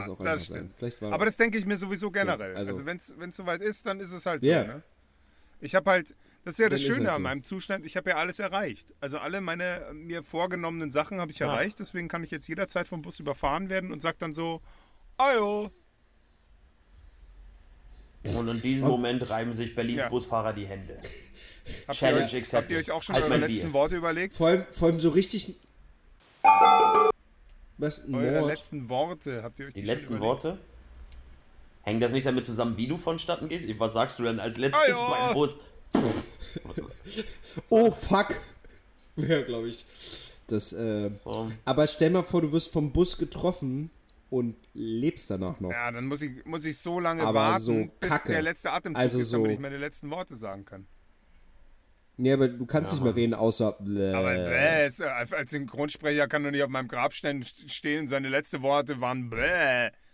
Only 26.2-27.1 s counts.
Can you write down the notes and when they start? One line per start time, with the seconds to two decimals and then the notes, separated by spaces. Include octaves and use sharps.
26.45 G5 A5 D6
26.61 A#4 F#5 D#6
26.80 A4
26.94 G#4 A4 D6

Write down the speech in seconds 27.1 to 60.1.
Was? Eure Mord? letzten Worte, habt ihr euch Die die letzten? Worte? Hängt das nicht damit zusammen, wie du vonstatten gehst? Was sagst du denn als letztes Ajo. beim Bus? Oh, fuck! Wäre, glaube ich. Das, äh, So. aber stell mal vor, du wirst vom Bus getroffen und lebst danach noch. Ja, dann muss ich, muss ich so lange Aber warten, so bis kacke. der letzte Atemzug Also ist, damit so- ich meine letzten Worte sagen kann. Nee, aber du kannst Ja, nicht mehr reden, außer. Bläh. Aber es, äh, als Synchronsprecher kann doch nicht auf meinem Grabstein st- stehen. Seine letzten Worte waren bäh.